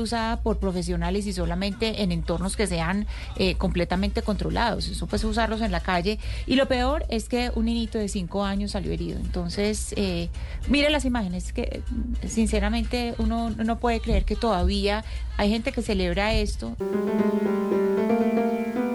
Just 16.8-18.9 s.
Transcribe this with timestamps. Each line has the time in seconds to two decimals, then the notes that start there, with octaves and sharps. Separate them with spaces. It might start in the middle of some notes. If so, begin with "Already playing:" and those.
Already playing: F#3 G3
16.93 G#3
17.07 A3
17.19 G#3
17.45 G3
17.71 G3
17.97 A3
18.09 A#3
18.21 A3
18.37 A#3
18.76 B3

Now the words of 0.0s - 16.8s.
usada por profesionales y solamente en entornos que sean eh, completamente controlados. Eso pues usarlos en la calle. Y lo peor es que un niñito de cinco años salió herido. Entonces, eh, mire las imágenes, que sinceramente uno no puede creer que todavía hay gente que celebra esto,